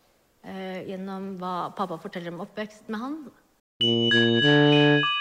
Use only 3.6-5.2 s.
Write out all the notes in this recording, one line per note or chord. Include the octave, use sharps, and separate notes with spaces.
A#2 F#7
A#2 G#6
D3 F#7
D#7
D6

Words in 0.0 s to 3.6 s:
Eh, gjennom hva pappa forteller om oppvekst med han.